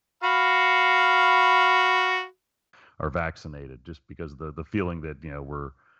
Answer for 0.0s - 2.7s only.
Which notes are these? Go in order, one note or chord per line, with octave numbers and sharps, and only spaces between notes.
F#4 F5 B5